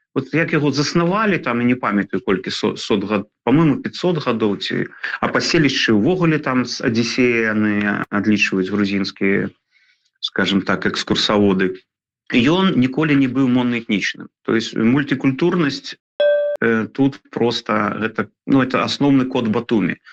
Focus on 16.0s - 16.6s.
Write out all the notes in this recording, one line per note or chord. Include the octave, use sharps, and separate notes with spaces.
D5